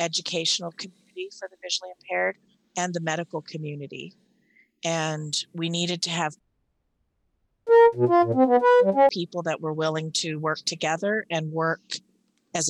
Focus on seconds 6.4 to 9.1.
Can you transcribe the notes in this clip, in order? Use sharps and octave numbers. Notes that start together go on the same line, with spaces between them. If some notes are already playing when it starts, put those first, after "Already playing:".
A#4
B2
F4
A#2
C4
B3
B4
G3
C#4